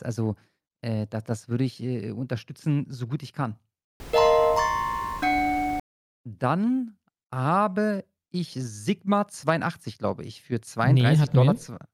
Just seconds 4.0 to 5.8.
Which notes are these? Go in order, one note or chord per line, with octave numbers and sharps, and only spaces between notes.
A#4 D#5 F5 A5 A#5 C6
A#5 C6 C#6 A6
D4 F#5 C#7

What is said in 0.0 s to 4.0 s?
Also äh, das, das würde ich äh, unterstützen, so gut ich kann.